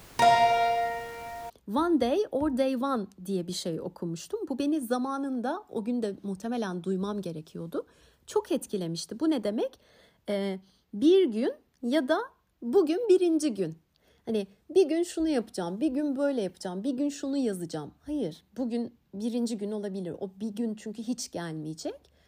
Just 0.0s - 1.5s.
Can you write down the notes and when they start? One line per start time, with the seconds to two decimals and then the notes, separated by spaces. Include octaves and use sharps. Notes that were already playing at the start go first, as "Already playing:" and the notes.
0.19 A#4 F5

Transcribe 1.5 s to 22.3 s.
One Day or Day One diye bir şey okumuştum. Bu beni zamanında o gün de muhtemelen duymam gerekiyordu. Çok etkilemişti. Bu ne demek? Ee, bir gün ya da bugün birinci gün. Hani bir gün şunu yapacağım, bir gün böyle yapacağım, bir gün şunu yazacağım. Hayır, bugün birinci gün olabilir. O bir gün çünkü hiç gelmeyecek.